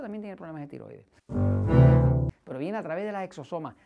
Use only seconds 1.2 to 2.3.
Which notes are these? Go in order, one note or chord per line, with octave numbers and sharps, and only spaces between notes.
G1 G2
D2 C3 E3